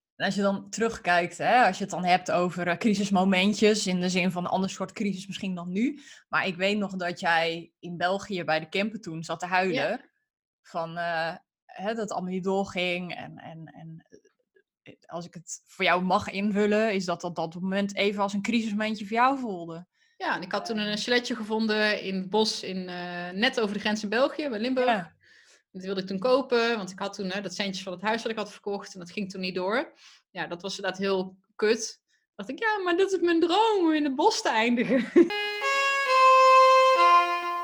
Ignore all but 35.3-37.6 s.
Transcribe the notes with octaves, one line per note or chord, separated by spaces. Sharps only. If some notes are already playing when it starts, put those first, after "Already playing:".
Already playing: G#4
C#5
C5
F4